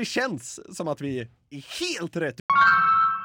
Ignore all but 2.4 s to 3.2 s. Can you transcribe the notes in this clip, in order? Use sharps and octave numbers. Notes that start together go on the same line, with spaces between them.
C#6
F6
G6
E6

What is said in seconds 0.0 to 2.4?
känns som att vi är helt rätt